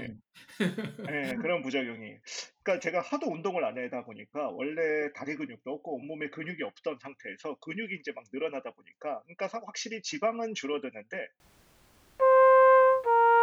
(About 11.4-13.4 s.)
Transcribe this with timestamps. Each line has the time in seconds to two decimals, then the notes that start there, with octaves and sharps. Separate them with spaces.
12.21 C5
13.06 A#4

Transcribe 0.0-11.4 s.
예, 그런 부작용이. 그러니까 제가 하도 운동을 안 하다 보니까 원래 다리 근육도 없고 온몸에 근육이 없던 상태에서 근육이 이제 막 늘어나다 보니까 그러니까 사- 확실히 지방은 줄어드는데